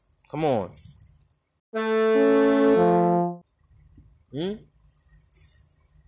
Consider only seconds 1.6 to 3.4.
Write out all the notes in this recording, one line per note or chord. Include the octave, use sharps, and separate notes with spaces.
A3
C#4
F3